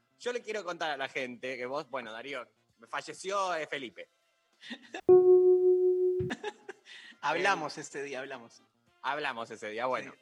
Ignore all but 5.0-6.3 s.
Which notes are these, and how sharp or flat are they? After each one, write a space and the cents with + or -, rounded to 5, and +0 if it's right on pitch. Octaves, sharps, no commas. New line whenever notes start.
F#4 -25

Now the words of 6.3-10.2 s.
Hablamos este día, hablamos. Hablamos ese día, bueno.